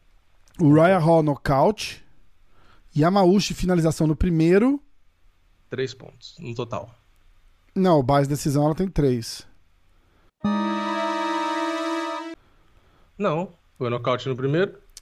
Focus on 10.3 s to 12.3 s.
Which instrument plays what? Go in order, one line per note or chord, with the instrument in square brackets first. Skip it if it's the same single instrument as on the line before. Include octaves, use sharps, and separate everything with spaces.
[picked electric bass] G#3 [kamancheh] D#4 A#5 [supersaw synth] E4 [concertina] D5 D#6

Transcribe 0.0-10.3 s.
Uriah Hall nocaute. Yamauchi finalização no primeiro. Três pontos no total. Não, o Baez decisão ela tem três.